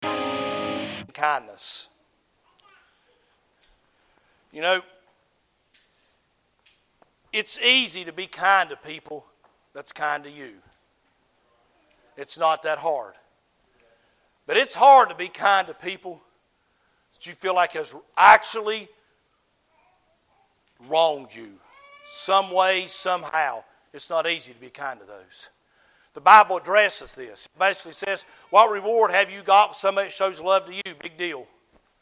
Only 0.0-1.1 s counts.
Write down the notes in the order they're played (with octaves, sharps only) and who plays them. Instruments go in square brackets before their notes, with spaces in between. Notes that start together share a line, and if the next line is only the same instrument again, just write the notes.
[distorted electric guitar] F2 G#2 [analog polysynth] C4 C#4 D#4 [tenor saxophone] G#4 [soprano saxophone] D5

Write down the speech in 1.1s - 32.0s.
kindness. You know, it's easy to be kind to people that's kind to you. It's not that hard. But it's hard to be kind to people that you feel like has actually wronged you some way, somehow. It's not easy to be kind to those. The Bible addresses this. It basically says, What reward have you got for somebody that shows love to you? Big deal.